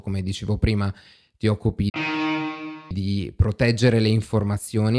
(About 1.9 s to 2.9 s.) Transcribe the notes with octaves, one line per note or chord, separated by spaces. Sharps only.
D#3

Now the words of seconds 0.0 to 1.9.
come dicevo prima, ti occupi